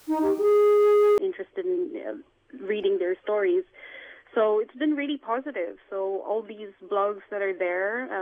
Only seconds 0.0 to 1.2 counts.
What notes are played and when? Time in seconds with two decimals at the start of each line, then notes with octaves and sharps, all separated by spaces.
0.08 D#4
0.23 G4
0.38 G#4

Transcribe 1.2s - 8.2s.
interested in uh, reading their stories. So it's been really positive. So all these blogs that are there,